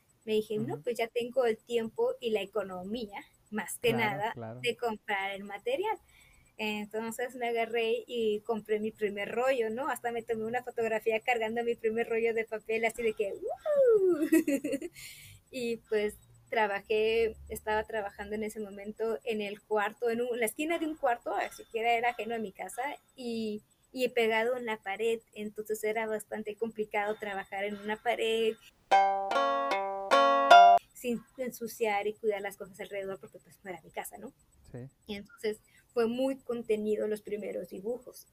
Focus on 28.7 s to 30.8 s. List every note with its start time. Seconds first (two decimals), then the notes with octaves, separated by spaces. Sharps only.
28.91 G3 G5
29.31 A#3 C#4
29.71 G3
30.11 A#3 C#4
30.51 G3 F5